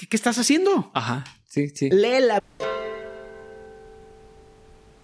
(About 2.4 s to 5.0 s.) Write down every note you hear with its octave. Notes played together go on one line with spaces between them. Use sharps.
G3 A3 C5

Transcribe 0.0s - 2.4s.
qué- qué estás haciendo? Ajá. Sí, sí. Lee la